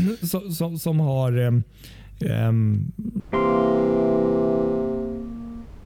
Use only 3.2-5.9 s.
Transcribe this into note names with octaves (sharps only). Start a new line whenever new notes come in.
C3 E3 A#3 F5 C6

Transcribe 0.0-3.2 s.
som, som, som har Ehm,